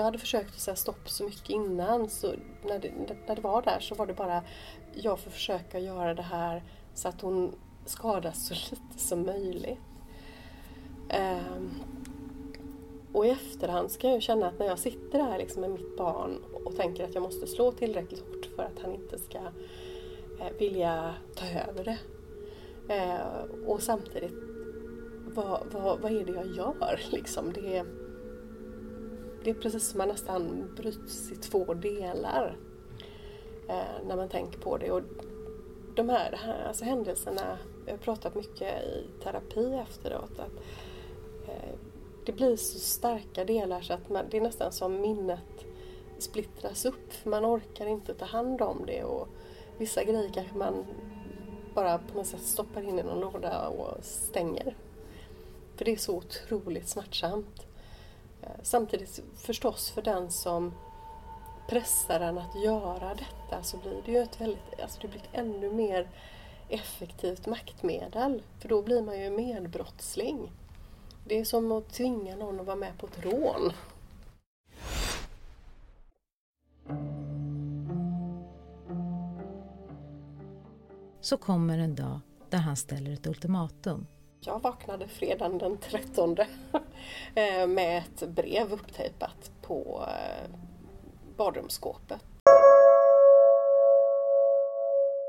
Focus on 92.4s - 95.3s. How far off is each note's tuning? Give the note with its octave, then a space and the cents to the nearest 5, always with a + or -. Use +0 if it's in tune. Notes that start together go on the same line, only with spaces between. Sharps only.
C#5 +0 E5 +25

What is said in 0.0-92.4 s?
jag hade försökt att säga stopp så mycket innan så när det, när det var där så var det bara jag får försöka göra det här så att hon skadas så lite som möjligt. Um, och i efterhand kan jag känna att när jag sitter här liksom med mitt barn och tänker att jag måste slå tillräckligt hårt för att han inte ska eh, vilja ta över det. Eh, och samtidigt, vad, vad, vad är det jag gör? Liksom det, det är precis som man nästan bryts i två delar eh, när man tänker på det. Och de här, här alltså händelserna, jag har pratat mycket i terapi efteråt, att eh, det blir så starka delar så att man, det är nästan som minnet splittras upp. För man orkar inte ta hand om det och vissa grejer kanske man bara på något sätt stoppar in i någon låda och stänger. För det är så otroligt smärtsamt. Eh, samtidigt förstås för den som pressar en att göra detta så blir det ju ett väldigt, alltså det blir ett ännu mer effektivt maktmedel. För då blir man ju medbrottsling. Det är som att tvinga någon att vara med på ett rån. Så kommer en dag där han ställer ett ultimatum. Jag vaknade fredagen den 13 eh, med ett brev upptejpat på eh, badrumsskåpet